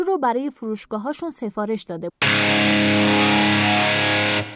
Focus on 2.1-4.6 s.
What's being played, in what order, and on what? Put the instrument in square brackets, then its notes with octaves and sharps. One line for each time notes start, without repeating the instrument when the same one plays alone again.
[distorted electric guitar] G#2 C#3